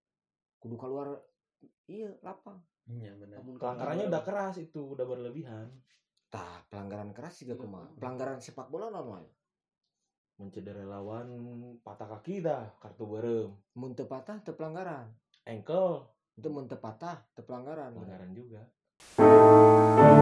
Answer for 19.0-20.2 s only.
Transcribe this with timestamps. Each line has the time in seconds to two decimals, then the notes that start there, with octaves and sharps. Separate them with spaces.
19.18 A2 A3 D#4 A4
19.97 D3 A3 D4 A4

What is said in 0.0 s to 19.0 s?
kudu keluar iya lapang Iya benar. Pelanggarannya udah keras itu, udah berlebihan. tah pelanggaran keras juga Iya, kumaha pelanggaran sepak bola naon Mencederai lawan patah kaki dah, kartu berem. mun teu patah teu pelanggaran Ankle, itu mun teu patah teu pelanggaran pelanggaran juga.